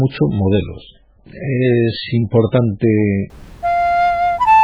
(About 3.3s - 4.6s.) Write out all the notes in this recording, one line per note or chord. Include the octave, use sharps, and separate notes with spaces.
F5
B5
A5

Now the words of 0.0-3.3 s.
mucho modelos. Es importante,